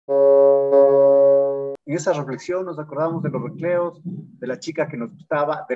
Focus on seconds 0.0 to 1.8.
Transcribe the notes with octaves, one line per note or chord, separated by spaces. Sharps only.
C#3
C#3
C#3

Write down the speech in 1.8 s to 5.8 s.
En esa reflexión nos acordamos de los recreos, de la chica que nos gustaba, de